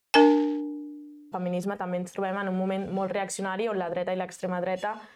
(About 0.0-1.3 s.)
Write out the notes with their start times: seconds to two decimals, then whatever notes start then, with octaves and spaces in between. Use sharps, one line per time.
0.14 D4 A#4 G#5